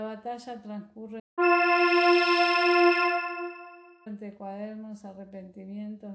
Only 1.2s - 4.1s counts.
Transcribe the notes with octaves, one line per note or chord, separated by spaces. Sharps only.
F4 E7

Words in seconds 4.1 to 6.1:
entre cuadernos, arrepentimientos,